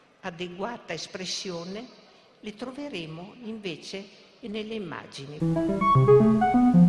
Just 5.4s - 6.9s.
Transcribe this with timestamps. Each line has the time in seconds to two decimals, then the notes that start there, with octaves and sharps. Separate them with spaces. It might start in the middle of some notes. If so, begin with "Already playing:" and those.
5.41 E3
5.56 E4
5.68 G3
5.81 C#6
5.95 C3
6.08 G#4
6.20 A3
6.41 F#5
6.54 B3
6.74 F3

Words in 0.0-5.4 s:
adeguata espressione, le troveremo invece nelle immagini.